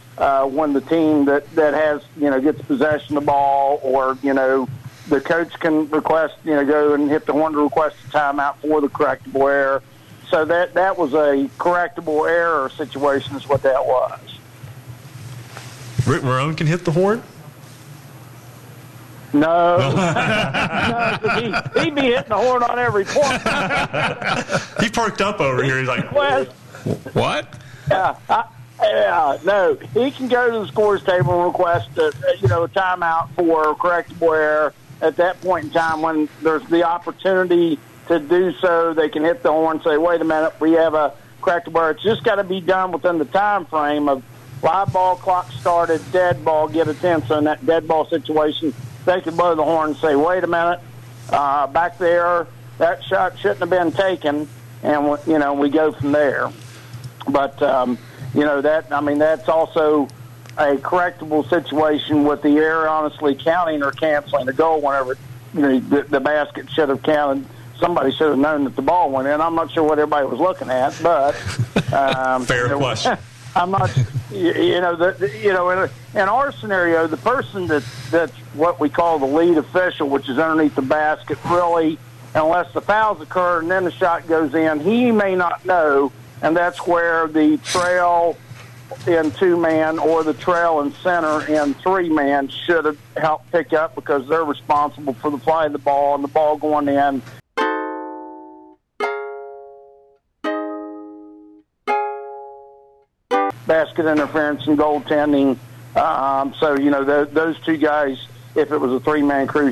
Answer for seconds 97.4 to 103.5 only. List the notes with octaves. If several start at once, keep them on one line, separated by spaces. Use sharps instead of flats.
D#4 F#4 A4 C5
G#4 C#5 F5 A#5
D#4 G#4 C5 D#5
G#4 C#5 F5 G#5
D4 G4 B4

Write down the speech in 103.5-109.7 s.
basket interference and goaltending. Um, so you know th- those two guys, if it was a three man crew,